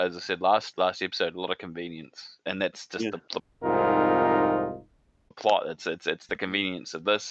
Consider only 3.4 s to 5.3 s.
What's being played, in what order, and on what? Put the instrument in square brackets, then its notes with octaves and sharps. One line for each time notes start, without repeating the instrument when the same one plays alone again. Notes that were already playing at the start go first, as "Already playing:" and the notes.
[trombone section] C2 F2 G#2 D#4 F4 A#4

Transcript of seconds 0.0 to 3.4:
As I said last last episode, a lot of convenience, and that's just the, the